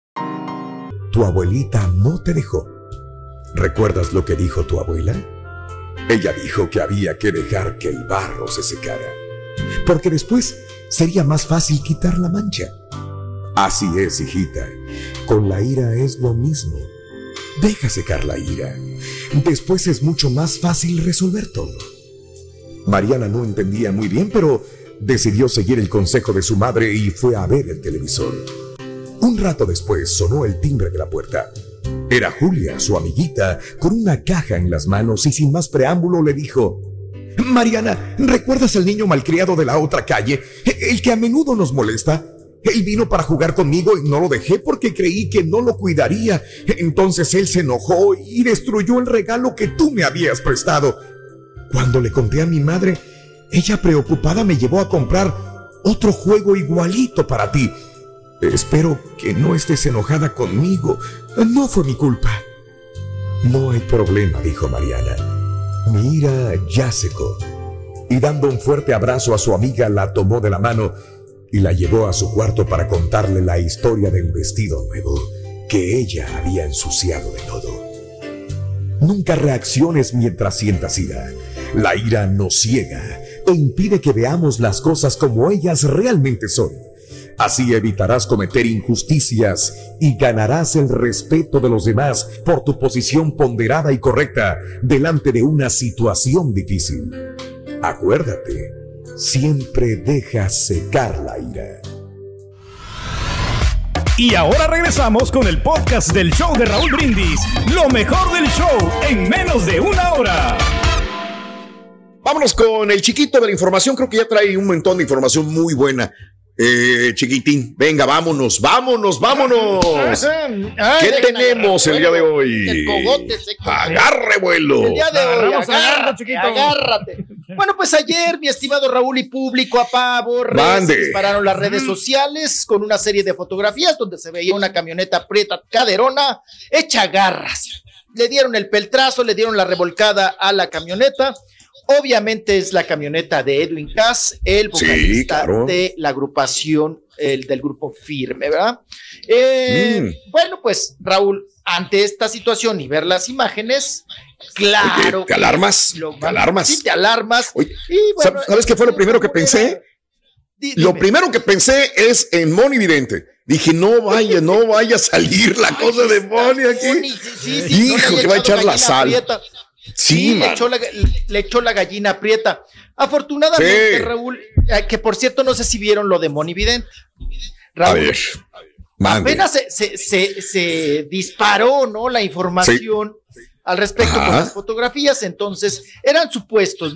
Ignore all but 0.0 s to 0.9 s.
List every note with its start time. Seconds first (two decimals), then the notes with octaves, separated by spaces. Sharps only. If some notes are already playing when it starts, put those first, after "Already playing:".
0.16 C3 D#3 F#3 A#5 C6
0.48 A#5 C6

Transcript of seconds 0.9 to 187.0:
tu abuelita no te dejó. ¿Recuerdas lo que dijo tu abuela? Ella dijo que había que dejar que el barro se secara, porque después sería más fácil quitar la mancha. Así es, hijita. Con la ira es lo mismo. Deja secar la ira. Después es mucho más fácil resolver todo. Mariana no entendía muy bien, pero decidió seguir el consejo de su madre y fue a ver el televisor. Un rato después sonó el timbre de la puerta. Era Julia, su amiguita, con una caja en las manos y sin más preámbulo le dijo, Mariana, ¿recuerdas al niño malcriado de la otra calle? El que a menudo nos molesta. Él vino para jugar conmigo y no lo dejé porque creí que no lo cuidaría. Entonces él se enojó y destruyó el regalo que tú me habías prestado. Cuando le conté a mi madre, ella preocupada me llevó a comprar otro juego igualito para ti. Espero que no estés enojada conmigo. No fue mi culpa. No hay problema, dijo Mariana. Mi ira ya secó. Y dando un fuerte abrazo a su amiga, la tomó de la mano y la llevó a su cuarto para contarle la historia del vestido nuevo que ella había ensuciado de todo. Nunca reacciones mientras sientas ira. La ira nos ciega e impide que veamos las cosas como ellas realmente son. Así evitarás cometer injusticias y ganarás el respeto de los demás por tu posición ponderada y correcta delante de una situación difícil. Acuérdate, siempre deja secar la ira. Y ahora regresamos con el podcast del show de Raúl Brindis. Lo mejor del show en menos de una hora. Vámonos con el chiquito de la información. Creo que ya trae un montón de información muy buena. Eh, chiquitín, venga, vámonos, vámonos, vámonos. Ay, ¿Qué dejen tenemos el día de hoy? El cogote seco. Agarre vuelo. El día de hoy, agárrate, chiquito. agárrate. Bueno, pues ayer, mi estimado Raúl y público a pavo, se dispararon las redes sociales con una serie de fotografías donde se veía una camioneta prieta caderona hecha garras. Le dieron el peltrazo, le dieron la revolcada a la camioneta. Obviamente es la camioneta de Edwin Cass, el vocalista de la agrupación el del grupo Firme, ¿verdad? Eh, mm. Bueno, pues Raúl, ante esta situación y ver las imágenes, claro. ¿Te alarmas? ¿Te alarmas? Sí, te alarmas. ¿Sabes qué fue lo primero que pensé? Lo primero que pensé es en Moni Vidente. Dije, no vaya, no vaya a salir la cosa de Moni aquí. Hijo, que va a echar la sal. Sí, le, echó la, le, echó la, gallina prieta. Afortunadamente, Raúl, eh, que por cierto, no sé si vieron lo de Moni Vidente. Raúl, a ver, apenas se, se, se, disparó, ¿no? La información al respecto con las fotografías, entonces eran supuestos,